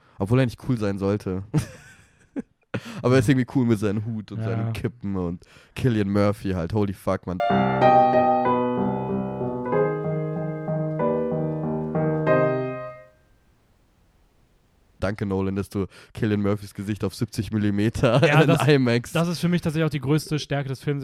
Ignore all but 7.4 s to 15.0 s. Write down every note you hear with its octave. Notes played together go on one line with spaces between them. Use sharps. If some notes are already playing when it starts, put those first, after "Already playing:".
Already playing: D5 F5
C2
B2 D#5 G5
B2 D#5 G5
B2 B4
C2
C2
B2
B4
D#3 G#4 C5
D#3
D#3
D#3
D#2 B4 D5
D#3
D#2
D#3
C3 C5 D#5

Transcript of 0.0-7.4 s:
Obwohl er nicht cool sein sollte. Aber er ist irgendwie cool mit seinem Hut und ja. seinen Kippen und Killian Murphy halt. Holy fuck, man.